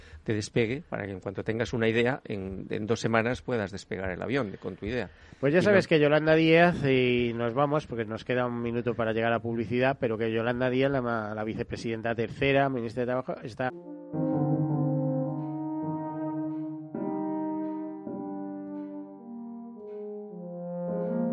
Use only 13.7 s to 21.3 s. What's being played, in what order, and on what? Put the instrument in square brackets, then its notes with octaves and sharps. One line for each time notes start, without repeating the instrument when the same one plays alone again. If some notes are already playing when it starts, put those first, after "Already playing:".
Already playing: [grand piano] F3
[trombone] D4
[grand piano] D#3 [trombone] C4
[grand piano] D3
D#3
[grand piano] D3 [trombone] C4
[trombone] D#4
[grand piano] D#3
[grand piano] G3 [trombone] D#4
[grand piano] G3 [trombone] D4
[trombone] A#3
G#3
F3
[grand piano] G#3
A#3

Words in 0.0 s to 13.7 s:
de despegue para que en cuanto tengas una idea en, en dos semanas puedas despegar el avión con tu idea. Pues ya Y sabes no- que Yolanda Díaz, y nos vamos porque nos queda un minuto para llegar a publicidad, pero que Yolanda Díaz, la, la vicepresidenta tercera, ministra de Trabajo, está